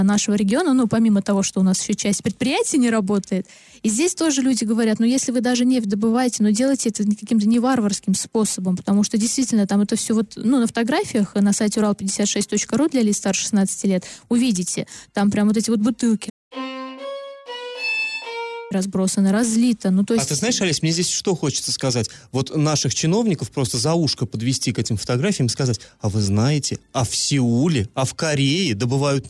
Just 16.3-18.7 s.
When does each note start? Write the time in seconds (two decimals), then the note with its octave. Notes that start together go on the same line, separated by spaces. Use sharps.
16.52 C4
16.98 C#5
17.46 B4
17.76 A5
18.23 A#4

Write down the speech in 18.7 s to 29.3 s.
разбросаны, разлито, ну то есть... А ты знаешь, Олесь, мне здесь что хочется сказать? Вот наших чиновников просто за ушко подвести к этим фотографиям и сказать, а вы знаете, а в Сеуле, а в Корее добывают